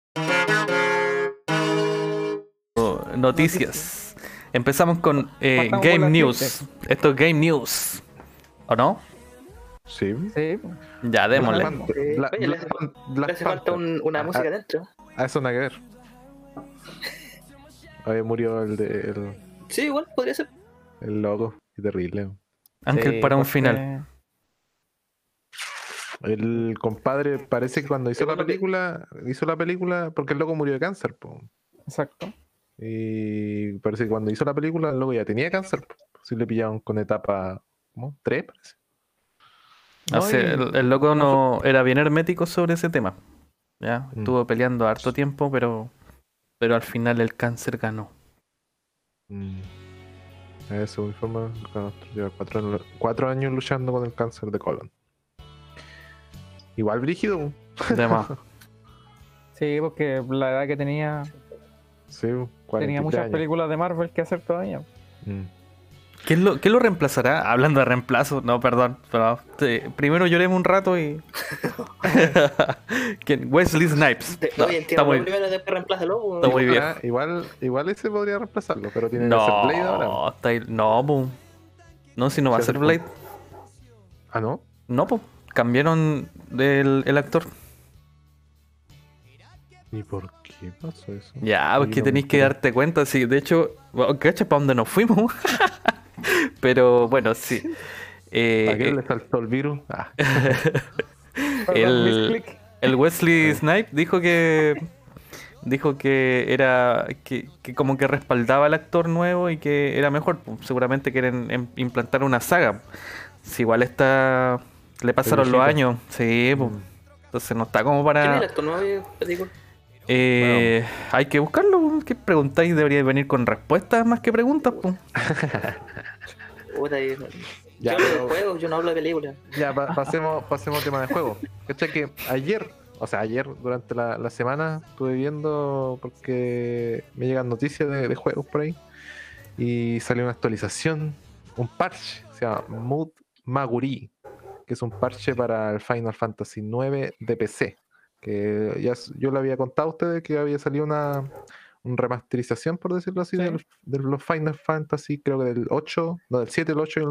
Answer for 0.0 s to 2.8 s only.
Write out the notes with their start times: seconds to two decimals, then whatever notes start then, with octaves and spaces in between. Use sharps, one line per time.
0.16 D#3
0.28 C#3 F3
0.48 D#3 G#3
0.68 C#3 F3
1.48 D#3 G#3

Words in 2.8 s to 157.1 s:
Uh, noticias. Empezamos con eh, Game News. Esto es Game News. ¿O no? Sí. Sí, Ya, démosle. Black Panther- Black- oye, le Black hace- Le falta un- una Ah, música ah, dentro. A eso nada que ver. Hoy murió el, de, el, Sí, igual podría ser. el loco. Qué terrible. Ángel Sí, para un porque- final. El compadre parece que cuando hizo la película, hizo la película porque el loco murió de cáncer. po. Exacto. Y parece que cuando hizo la película, el loco ya tenía cáncer. po. Si le pillaron con etapa, ¿cómo? ¿Tres? Parece. O No, sea, y- el, el loco no era bien hermético sobre ese tema. Ya, Mm. estuvo peleando harto tiempo, pero pero al final el cáncer ganó. Mm. Eso, informa. Lleva cuatro, años- cuatro años luchando con el cáncer de colon. Igual brígido. De más. Sí, porque la edad que tenía, Sí, 43 tenía muchas años. películas de Marvel que hacer todavía. Mm. ¿Quién lo, quién lo reemplazará? Hablando de reemplazo, no, perdón. Pero, primero lloremos un rato y. ¿Quién? Wesley Snipes. No, Oye, está muy, primero, después reemplázalo. Está muy Igual- viejo. Igual, igual ese podría reemplazarlo, pero tiene que ser Blade ahora. No, está ahí- no. No, si no va a ser. Blade. Ah, ¿no? No, po. Cambiaron del el actor. ¿Y por qué pasó eso? Ya, pues Sí, que no tenéis que darte cuenta, sí. De hecho, ¿cacha para dónde nos fuimos? Pero bueno, sí. Eh, ¿A quién eh, le saltó el virus? Ah, El- Wesley Snipe dijo que dijo que era que, que como que respaldaba al actor nuevo y que era mejor. pues, Seguramente quieren em- implantar una saga. Si igual está le pasaron los viejito. años, sí, pues, Mm. entonces no está como ¿Quién es el para actor nuevo? Eh, hay que buscarlo. ¿Qué preguntáis? Debería venir con respuestas más que preguntas. pues. Ya, yo hablo de juegos, yo no hablo de películas. Ya, pa- pasemos, pasemos al tema de juego. ¿Cachai? Que ayer, o sea, ayer durante la, la semana estuve viendo porque me llegan noticias de, de juegos por ahí y salió una actualización, un parche, se llama Mood Maguri, que es un parche para el Final Fantasy IX de PC. Que ya yo le había contado a ustedes que había salido una, una remasterización, por decirlo así, Sí. de los Final Fantasy, creo que del 8, no, del 7, el 8 y el